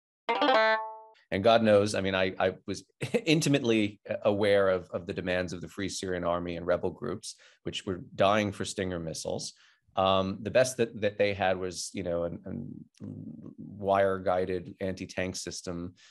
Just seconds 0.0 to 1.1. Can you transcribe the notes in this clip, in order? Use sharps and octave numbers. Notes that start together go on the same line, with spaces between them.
A#3
G3
D4
C4
A3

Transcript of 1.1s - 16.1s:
And God knows, I mean, I, I was intimately aware of, of the demands of the Free Syrian Army and rebel groups, which were dying for Stinger missiles. Um, the best that, that they had was, you know, a wire guided anti tank system